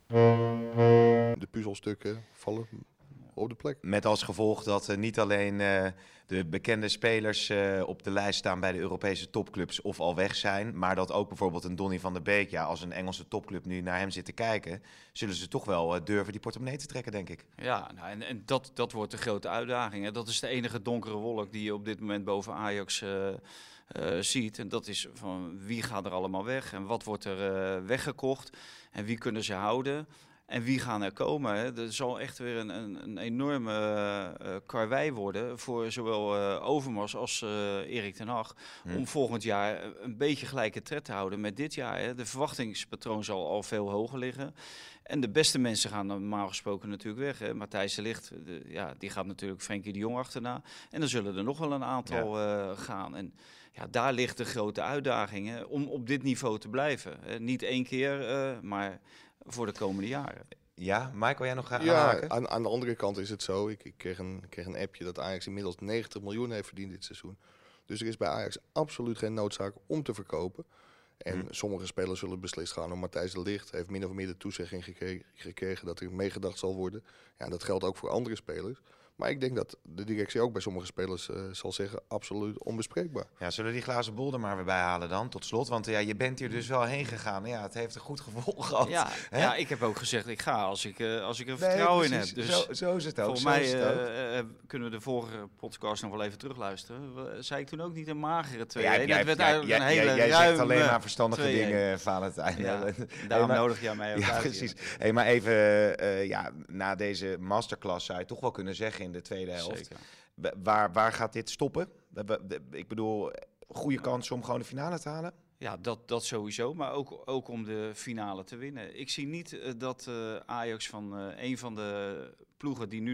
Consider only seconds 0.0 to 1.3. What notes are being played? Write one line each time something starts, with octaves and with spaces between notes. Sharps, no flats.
A#2
A#2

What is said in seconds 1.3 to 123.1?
de puzzelstukken vallen op de plek. Met als gevolg dat eh, niet alleen eh, de bekende spelers eh, op de lijst staan bij de Europese topclubs of al weg zijn, maar dat ook bijvoorbeeld een Donny van der Beek, ja, als een Engelse topclub nu naar hem zit te kijken, zullen ze toch wel durven die portemonnee te trekken, denk ik. Ja, nou, en, en dat, dat wordt de grote uitdaging. Hè. Dat is de enige donkere wolk die je op dit moment boven Ajax ziet. En dat is van wie gaat er allemaal weg en wat wordt er eh, weggekocht en wie kunnen ze houden. En wie gaan er komen? Hè? Er zal echt weer een, een, een enorme eh, karwei worden voor zowel eh, Overmars als eh, Erik ten Hag. Om volgend jaar een beetje gelijke tred te houden met dit jaar. Hè? De verwachtingspatroon zal al veel hoger liggen. En de beste mensen gaan normaal gesproken natuurlijk weg. Hè? Matthijs de Ligt, de- ja, die gaat natuurlijk Frenkie de Jong achterna. En dan zullen er nog wel een aantal gaan. En ja, daar ligt de grote uitdaging hè? om op dit niveau te blijven. Niet één keer, maar voor de komende jaren. Ja, Michael, jij nog graag Ja, aanhaken? aan, aan de andere kant is het zo. Ik, ik, kreeg een, ik kreeg een appje dat Ajax inmiddels 90 miljoen heeft verdiend dit seizoen. Dus er is bij Ajax absoluut geen noodzaak om te verkopen. En sommige spelers zullen beslist gaan om Matthijs de Ligt. Heeft min of meer de toezegging gekregen, gekregen dat er meegedacht zal worden. Ja, dat geldt ook voor andere spelers. Maar ik denk dat de directie ook bij sommige spelers eh, zal zeggen absoluut onbespreekbaar. Ja, zullen we die glazen bol er maar weer bij halen dan, tot slot? Want ja, je bent hier dus wel heen gegaan. Ja, het heeft een goed gevolg gehad. Ja, Hè? ja, ik heb ook gezegd, ik ga als ik, eh, als ik er Nee, vertrouwen in heb. precies. Dus zo, zo is het ook. volgens mij eh, kunnen we de vorige podcast nog wel even terugluisteren. Zei ik toen ook niet een magere twee? Ja, Nee, jij, dat werd eigenlijk een hele jij- zegt alleen maar verstandige 2-1. dingen, Valentijn. Ja, daarom nodig jij mij ook Ja, uit precies. Hey, maar even, eh, ja, na deze masterclass zou je toch wel kunnen zeggen in de tweede helft. Zeker. Waar, waar gaat dit stoppen? Ik bedoel, goede kans om gewoon de finale te halen? Ja, dat, dat sowieso, maar ook, ook om de finale te winnen. Ik zie niet eh, dat eh, Ajax van eh, een van de ploegen die nu